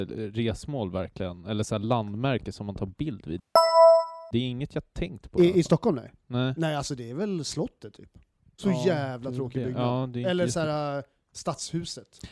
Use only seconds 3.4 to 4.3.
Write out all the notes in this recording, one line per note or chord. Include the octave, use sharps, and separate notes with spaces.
E5 B5